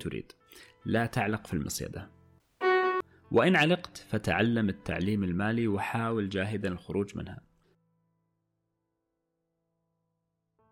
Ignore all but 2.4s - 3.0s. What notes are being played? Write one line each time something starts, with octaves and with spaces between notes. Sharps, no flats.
F#4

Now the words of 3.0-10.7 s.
وإن علقت فتعلم التعليم المالي وحاول جاهدا الخروج منها.